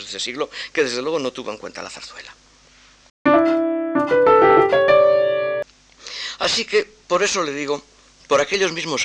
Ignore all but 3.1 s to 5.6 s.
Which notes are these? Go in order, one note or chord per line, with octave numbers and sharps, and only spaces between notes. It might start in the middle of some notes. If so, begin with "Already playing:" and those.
D4
E4
D4
B4
A4
G4
A4
G4
C#5
D5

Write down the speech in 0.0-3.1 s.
de ese siglo que desde luego no tuvo en cuenta la zarzuela.